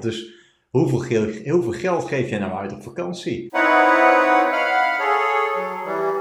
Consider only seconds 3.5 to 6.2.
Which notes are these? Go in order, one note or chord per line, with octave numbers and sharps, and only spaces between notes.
C4 D#4 E4 B4 C#5 F#5
F5 F#5 B5 F6
G#4 A4 C#5
F#3
E3 G3